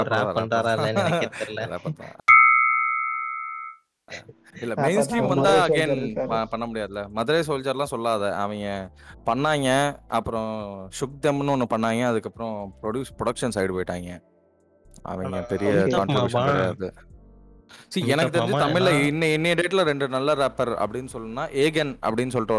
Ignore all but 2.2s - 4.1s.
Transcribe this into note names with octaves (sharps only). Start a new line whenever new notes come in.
D#6 E6 C7 C#7